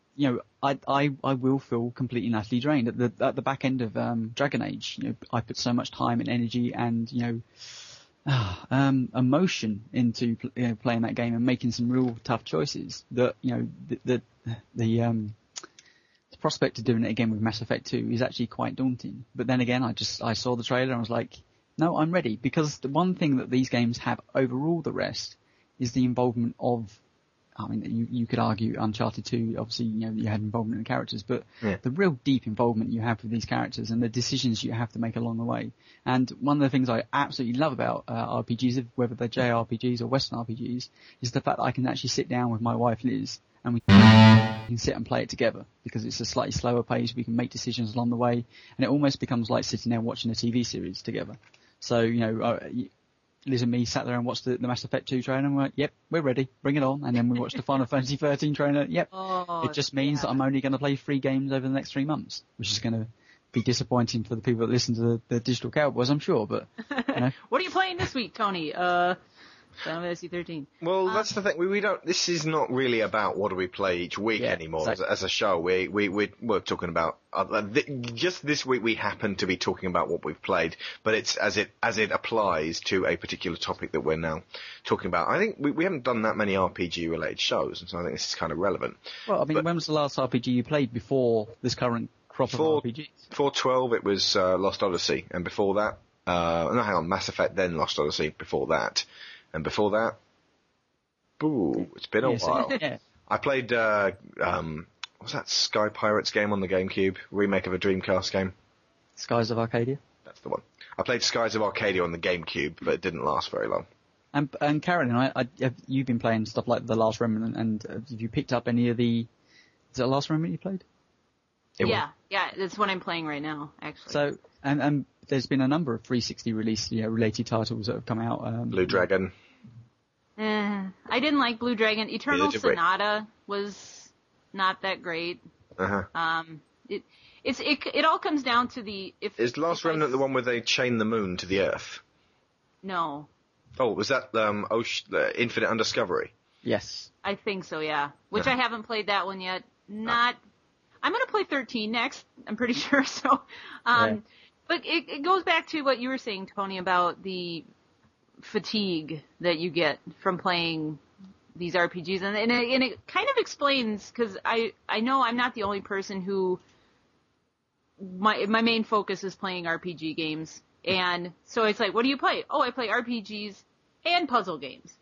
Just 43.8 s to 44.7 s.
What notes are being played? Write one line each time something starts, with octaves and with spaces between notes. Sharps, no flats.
G2
A2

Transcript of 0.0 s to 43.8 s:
you know, I, I, I will feel completely and utterly drained at the, at the back end of, um, Dragon Age. You know, I put so much time and energy and, you know, um, emotion into you know, playing that game and making some real tough choices that, you know, the, the, the, um, the prospect of doing it again with Mass Effect 2 is actually quite daunting. But then again, I just, I saw the trailer and I was like, no, I'm ready because the one thing that these games have over all the rest is the involvement of I mean, you, you could argue Uncharted 2, obviously, you know, you had involvement in the characters, but Yeah. the real deep involvement you have with these characters and the decisions you have to make along the way. And one of the things I absolutely love about uh, RPGs, whether they're JRPGs or Western RPGs, is the fact that I can actually sit down with my wife Liz and we